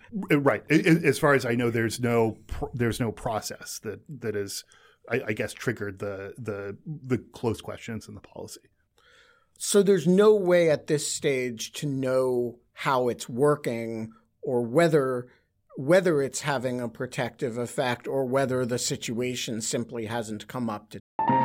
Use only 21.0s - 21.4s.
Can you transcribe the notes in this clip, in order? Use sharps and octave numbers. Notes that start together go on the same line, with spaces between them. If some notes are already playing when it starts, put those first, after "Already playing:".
A5
C3 A#5